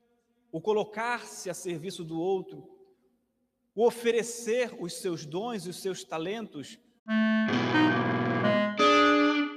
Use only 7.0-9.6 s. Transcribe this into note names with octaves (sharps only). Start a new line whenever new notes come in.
A3
G#2 B2
D#4
A#3
G#3
D4 G#4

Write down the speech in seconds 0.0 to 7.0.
o colocar-se a serviço do outro, o oferecer os seus dons e os seus talentos